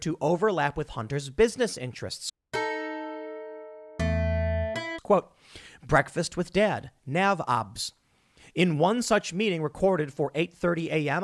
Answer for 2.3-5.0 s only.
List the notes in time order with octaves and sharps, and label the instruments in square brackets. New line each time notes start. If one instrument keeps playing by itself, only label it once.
[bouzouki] D#4 A4
[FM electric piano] E2 [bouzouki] A3
[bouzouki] E4